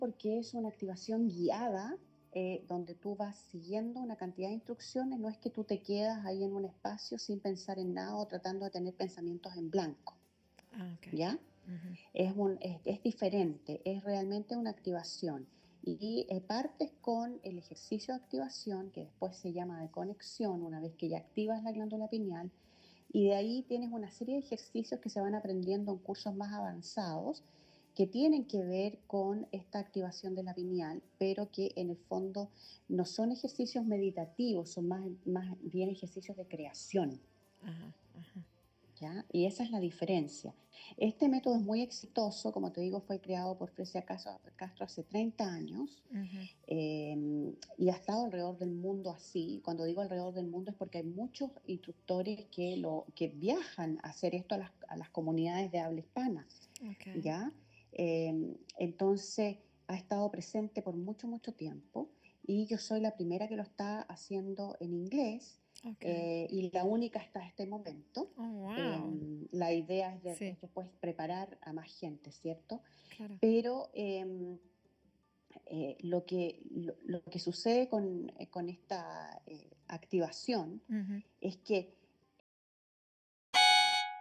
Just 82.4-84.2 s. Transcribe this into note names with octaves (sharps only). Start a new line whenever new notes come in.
F#5 G#5